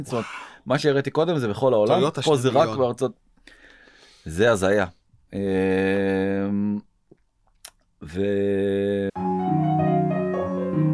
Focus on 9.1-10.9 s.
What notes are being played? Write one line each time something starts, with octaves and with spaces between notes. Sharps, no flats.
F#2 G#5
F#5
D#3
F5
F#5
F#2 D#5
F5
F#3 D#5
C#5
F#2
C5
D#3